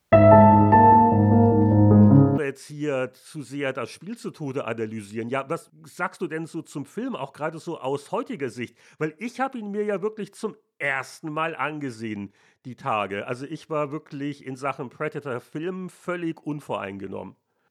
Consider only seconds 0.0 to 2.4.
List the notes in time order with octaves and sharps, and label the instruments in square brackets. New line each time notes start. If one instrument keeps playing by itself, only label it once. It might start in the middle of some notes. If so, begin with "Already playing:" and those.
[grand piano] G#2 E5
G#3 A5
G#2
A#3 A5
A#3
G#2
A#3
G#2
G#2
G#3
C#3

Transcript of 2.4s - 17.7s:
wir jetzt hier zu sehr das Spiel zu Tode analysieren, ja, was sagst du denn so zum Film, auch gerade so aus heutiger Sicht? Weil ich habe ihn mir ja wirklich zum ersten Mal angesehen, die Tage. Also ich war wirklich in Sachen Predator-Film völlig unvoreingenommen.